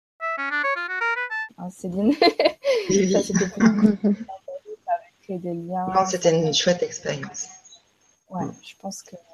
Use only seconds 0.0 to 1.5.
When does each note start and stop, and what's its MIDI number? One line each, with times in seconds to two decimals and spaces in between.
0.21 0.33 76
0.38 0.47 61
0.51 0.62 62
0.64 0.76 73
0.76 0.86 65
0.88 1.00 66
1.01 1.14 70
1.16 1.25 71
1.30 1.43 81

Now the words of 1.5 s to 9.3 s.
Hein, Céline, ça c'était créé des liens. Non, c'était une chouette expérience. Ouais, je pense que